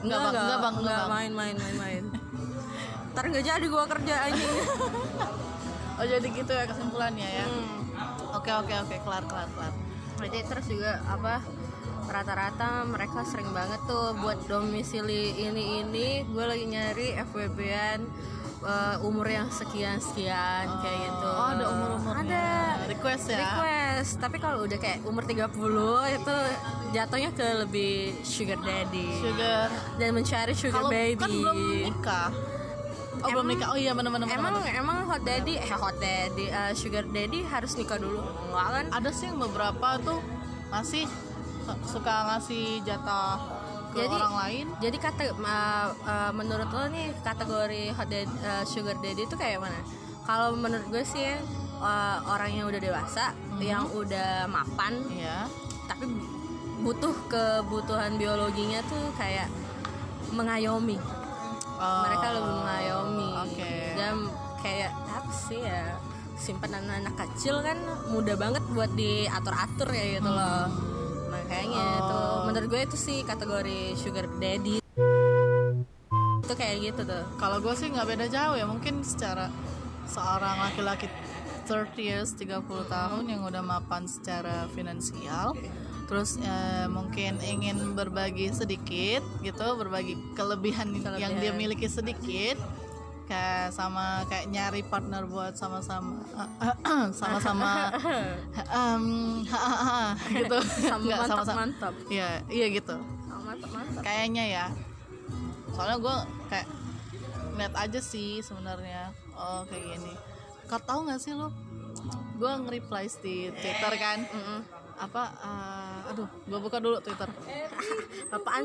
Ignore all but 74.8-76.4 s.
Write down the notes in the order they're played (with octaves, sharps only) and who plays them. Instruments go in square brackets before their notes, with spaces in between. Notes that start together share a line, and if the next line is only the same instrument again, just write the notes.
[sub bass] B2 [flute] B4
[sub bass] A2 [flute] C6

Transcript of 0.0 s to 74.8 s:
Enggak, Bang. Enggak, Bang. Enggak, main main main main. Ntar nggak jadi gua kerja anjing. Oh jadi gitu ya kesimpulannya ya. Hmm. Oke oke oke kelar kelar kelar. Jadi terus juga apa rata-rata mereka sering banget tuh buat domisili ini ini gue lagi nyari FWB-an eh, umur yang sekian sekian kayak gitu. oh ada umur umurnya ada. Request ya? Request. Tapi kalau udah kayak umur 30 itu jatuhnya ke lebih sugar daddy. Sugar. Dan mencari sugar kalau baby. kan belum nikah oh belum nikah. Oh iya benar benar emang benar. emang hot daddy eh hot daddy eh, sugar daddy harus nikah dulu. Enggak kan? Ada sih yang beberapa tuh masih suka ngasih jatah ke Jadi- orang lain. jadi kata uh, uh, menurut lo nih kategori hot daddy, uh, sugar daddy itu kayak mana? Kalau menurut gue sih uh, orang yang udah dewasa yang udah mapan Iya. tapi butuh kebutuhan biologinya tuh kayak mengayomi Oh, mereka lebih mengayomi Oke. dan kayak apa sih ya simpanan anak kecil kan mudah banget buat diatur-atur ya gitu loh makanya Hmm. Oh. tuh menurut gue itu sih kategori sugar daddy